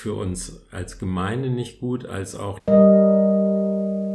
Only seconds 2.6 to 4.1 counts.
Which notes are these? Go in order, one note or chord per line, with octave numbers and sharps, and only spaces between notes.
G3 A#4 D#5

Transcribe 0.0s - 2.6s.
für uns als Gemeinde nicht gut, als auch